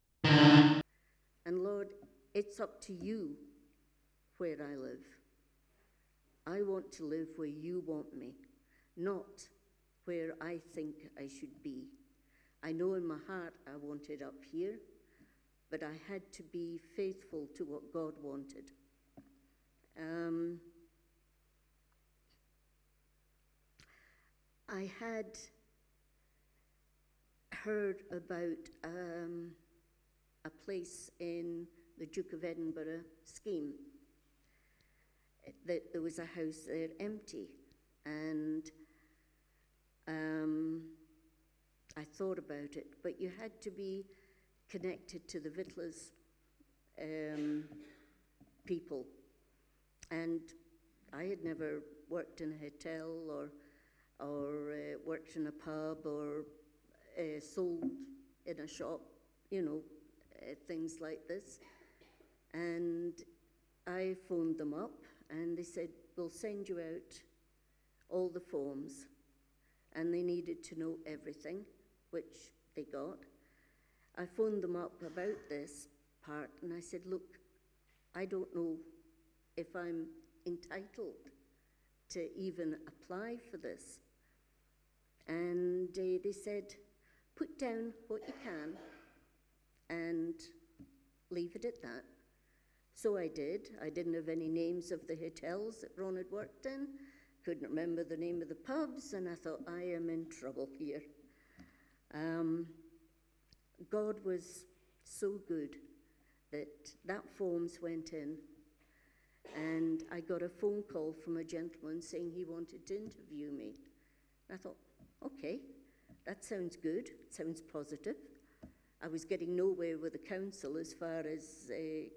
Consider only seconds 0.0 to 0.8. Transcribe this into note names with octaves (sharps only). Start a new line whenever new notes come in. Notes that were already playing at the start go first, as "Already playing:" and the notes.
D3 D#3